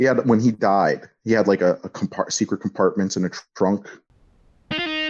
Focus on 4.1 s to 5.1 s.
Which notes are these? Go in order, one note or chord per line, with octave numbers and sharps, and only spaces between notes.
D#4
F4
D#4